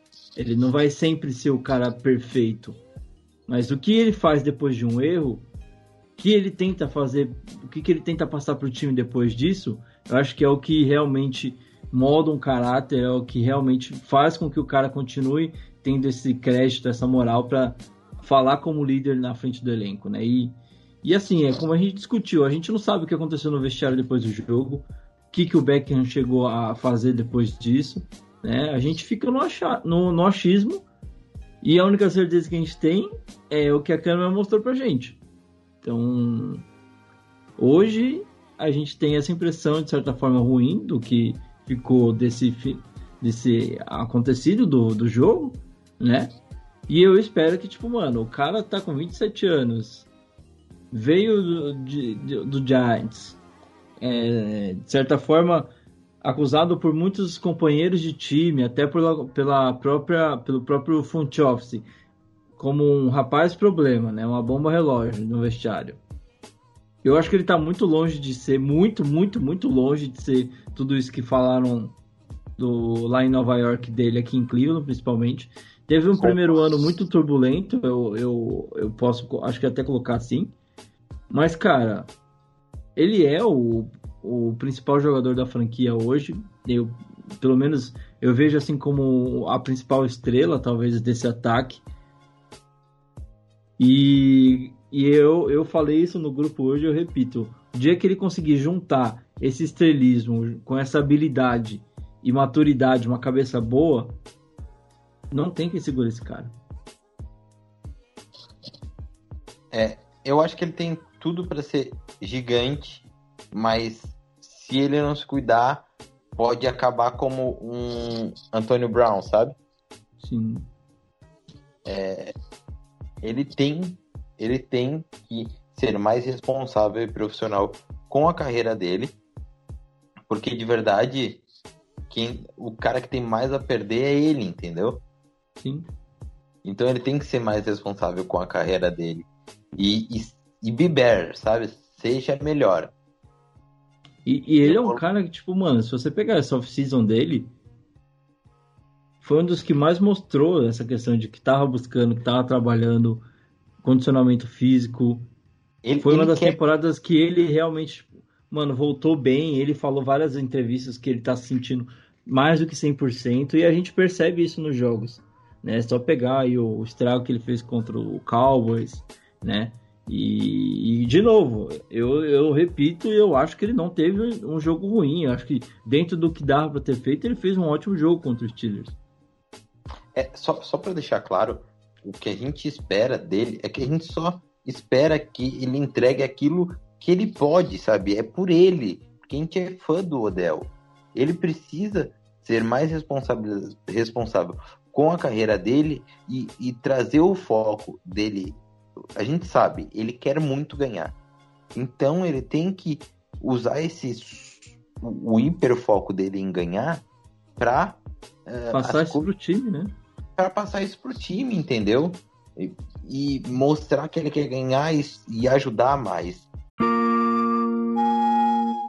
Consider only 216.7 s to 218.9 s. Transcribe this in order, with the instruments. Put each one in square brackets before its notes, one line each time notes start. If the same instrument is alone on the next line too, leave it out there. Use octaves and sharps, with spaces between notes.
[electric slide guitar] A#3 F4 A#4 [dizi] D6
[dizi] G#5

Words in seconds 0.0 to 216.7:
ele não vai sempre ser o cara perfeito, mas o que ele faz depois de um erro, o que ele tenta fazer, o que, que ele tenta passar para o time depois disso, eu acho que é o que realmente molda um caráter, é o que realmente faz com que o cara continue tendo esse crédito, essa moral para falar como líder na frente do elenco, né? E e assim, é como a gente discutiu, a gente não sabe o que aconteceu no vestiário depois do jogo, o que, que o Beckham chegou a fazer depois disso, né? A gente fica no, acha, no, no achismo e a única certeza que a gente tem é o que a câmera mostrou pra gente. Então, hoje a gente tem essa impressão de certa forma ruim do que ficou desse, desse acontecido do, do jogo, né? E eu espero que, tipo, mano, o cara tá com 27 anos, veio do, de, do Giants, é, de certa forma acusado por muitos companheiros de time, até pela, pela própria, pelo próprio front office, como um rapaz problema, né? Uma bomba relógio no vestiário. Eu acho que ele está muito longe de ser, muito, muito, muito longe de ser tudo isso que falaram do, lá em Nova York dele, aqui em Cleveland, principalmente. Teve um primeiro ano muito turbulento, eu, eu, eu posso, acho que até colocar assim. Mas, cara, ele é o, o principal jogador da franquia hoje. Eu, pelo menos, eu vejo assim como a principal estrela, talvez, desse ataque. E, e eu, eu falei isso no grupo hoje, eu repito. O dia que ele conseguir juntar esse estrelismo com essa habilidade e maturidade, uma cabeça boa, não tem quem segure esse cara. É, eu acho que ele tem tudo para ser gigante, mas se ele não se cuidar, pode acabar como um Antônio Brown, sabe? Sim. É, ele tem, ele tem que ser mais responsável e profissional com a carreira dele, porque de verdade quem, o cara que tem mais a perder é ele, entendeu? Sim. Então ele tem que ser mais responsável com a carreira dele. E, e e be better, sabe? Seja melhor. E, e ele é um cara que, tipo, mano, se você pegar essa off-season dele, foi um dos que mais mostrou essa questão de que tava buscando, que tava trabalhando, condicionamento físico. Ele, foi uma das quer... temporadas que ele realmente, mano, voltou bem. Ele falou várias entrevistas que ele tá se sentindo mais do que 100%, e a gente percebe isso nos jogos. Né? É só pegar aí o, o estrago que ele fez contra o Cowboys, né? E, e, de novo, eu, eu repito, eu acho que ele não teve um jogo ruim. Eu acho que dentro do que dava para ter feito, ele fez um ótimo jogo contra os Steelers. É, só só para deixar claro, o que a gente espera dele é que a gente só espera que ele entregue aquilo que ele pode, sabe? É por ele, porque a é fã do Odell. Ele precisa ser mais responsável, responsável com a carreira dele e, e trazer o foco dele a gente sabe, ele quer muito ganhar. Então ele tem que usar esse o, o hiperfoco dele em ganhar para uh, passar isso pro time, né? Para passar isso pro time, entendeu? E, e, mostrar que ele quer ganhar e, e ajudar mais.